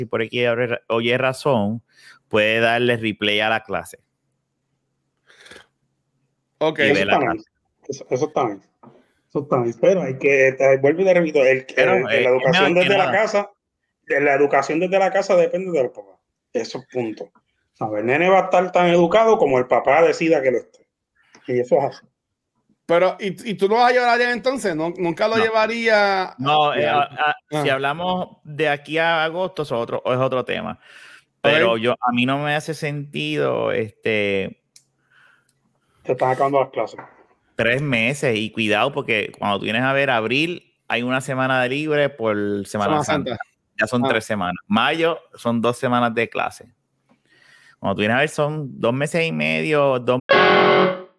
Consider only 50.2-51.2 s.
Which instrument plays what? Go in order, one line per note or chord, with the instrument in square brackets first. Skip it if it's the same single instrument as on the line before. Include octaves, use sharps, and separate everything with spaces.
[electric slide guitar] F#4 G#4 C#5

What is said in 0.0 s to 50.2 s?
y por aquí oye razón, puede darle replay a la clase. Ok, eso está, bien. Eso, está bien. Eso está bien. Pero hay que, eh, vuelvo y te repito, el, la educación desde la casa, la educación desde la casa depende del papá. Eso es punto. A ver, el nene va a estar tan educado como el papá decida que lo esté. Y eso es así. Pero, ¿y, ¿y, tú lo vas a llevar allá entonces? ¿Nunca lo llevaría? No, eh, si ah. hablamos de aquí a agosto, es otro, es otro tema. Pero yo, a mí no me hace sentido, este... Te están acabando las clases. Tres meses, y cuidado, porque cuando tú vienes a ver abril, hay una semana de libre por Semana, Santa. Ya son ah. tres semanas. Mayo son dos semanas de clase. Cuando tú vienes a ver, son dos meses y medio, dos